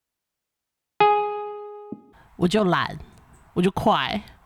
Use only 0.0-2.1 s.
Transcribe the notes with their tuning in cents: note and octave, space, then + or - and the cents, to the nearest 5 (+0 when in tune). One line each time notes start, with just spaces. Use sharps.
G#4 +0 G#5 +0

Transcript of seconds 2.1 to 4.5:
我就懒，我就快，